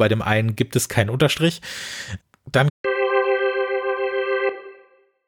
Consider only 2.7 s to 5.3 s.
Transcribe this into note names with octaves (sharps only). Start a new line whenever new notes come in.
G4 C5